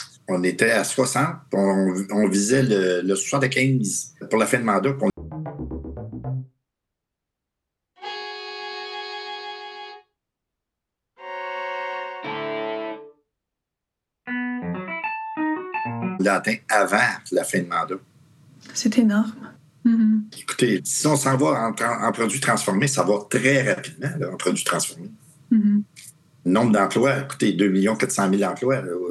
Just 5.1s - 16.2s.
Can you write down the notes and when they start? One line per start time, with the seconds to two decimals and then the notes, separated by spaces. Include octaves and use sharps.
5.17 D#2
5.32 D#3
5.46 D3
5.59 C#2
5.71 D2
5.84 D2
5.97 A2
6.12 A#1
6.24 C3
8.00 F#4 G#4
11.20 F#4 C5 C#5 A#5
12.24 D3 E4 A4
14.27 B3
14.62 F2
14.75 F#3
14.88 E4
15.04 A5
15.37 D#4
15.56 F#4
15.74 A5
15.85 A#2
16.02 F#3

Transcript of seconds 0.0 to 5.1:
on était à 60, on, visait le, 75 pour la fin de mandat, puis on